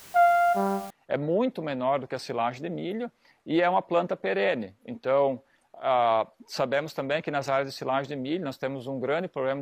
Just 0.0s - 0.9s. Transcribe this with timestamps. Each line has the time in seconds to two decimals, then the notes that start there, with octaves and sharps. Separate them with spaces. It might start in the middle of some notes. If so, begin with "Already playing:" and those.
0.15 F5
0.55 G3